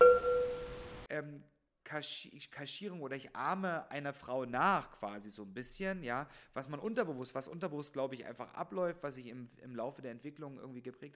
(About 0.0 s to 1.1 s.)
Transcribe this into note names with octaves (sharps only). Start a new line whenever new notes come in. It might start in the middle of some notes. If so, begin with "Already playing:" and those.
B4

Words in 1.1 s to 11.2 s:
ähm, Kaschierung oder ich ahme einer Frau nach, quasi so ein bisschen, ja, was man unterbewusst, was unterbewusst, glaube ich, einfach abläuft, was sich im, im Laufe der Entwicklung irgendwie geprägt